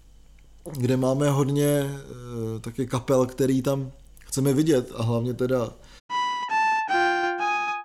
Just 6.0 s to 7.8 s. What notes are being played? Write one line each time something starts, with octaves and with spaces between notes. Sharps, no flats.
B5
A5
F4 G5
G#5 D#6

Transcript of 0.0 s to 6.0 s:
kde máme hodně e, taky kapel, který tam chceme vidět a hlavně teda